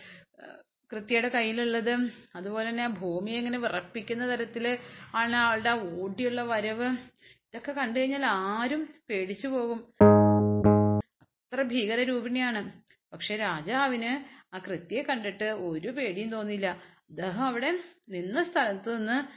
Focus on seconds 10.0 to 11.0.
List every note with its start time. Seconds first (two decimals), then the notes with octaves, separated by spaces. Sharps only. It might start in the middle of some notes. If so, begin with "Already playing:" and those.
10.01 G#2 G#3 D#4 G#4
10.64 G#2 G#3